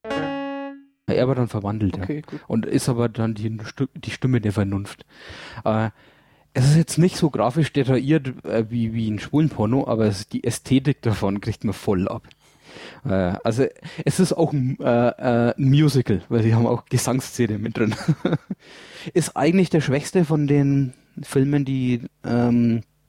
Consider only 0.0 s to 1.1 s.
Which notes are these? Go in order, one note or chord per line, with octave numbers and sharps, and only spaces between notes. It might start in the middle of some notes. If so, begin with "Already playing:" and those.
A3
C#4
D#3
C#4